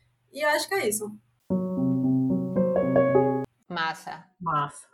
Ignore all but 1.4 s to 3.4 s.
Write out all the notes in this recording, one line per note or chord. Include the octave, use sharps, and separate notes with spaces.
F#3
C3
C3
F#3
F#3 C5
C#5
C3
C#5
C3
G#4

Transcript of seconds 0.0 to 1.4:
E eu acho que é isso.